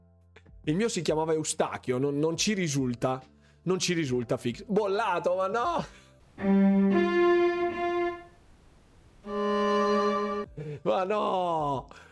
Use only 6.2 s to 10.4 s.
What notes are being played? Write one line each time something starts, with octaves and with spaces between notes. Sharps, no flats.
G3
F4
F4
G#3 D5